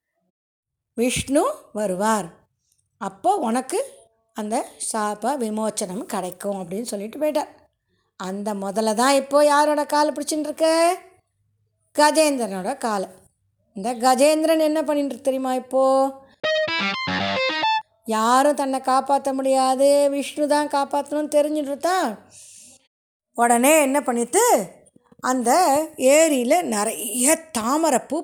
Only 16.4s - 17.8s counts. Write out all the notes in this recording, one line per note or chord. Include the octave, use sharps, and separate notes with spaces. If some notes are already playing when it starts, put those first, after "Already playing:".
D#5
E4
G3
C6
F#2
G2
C5
D#4
A5